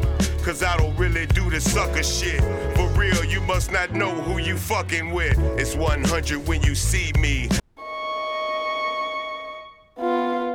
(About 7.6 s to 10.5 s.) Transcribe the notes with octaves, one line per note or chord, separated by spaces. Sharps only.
D#5 C#6
B3 F4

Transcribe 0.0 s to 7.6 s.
Cause I don't really do the sucker shit. For real, you must not know who you fucking with. It's 100 when you see me.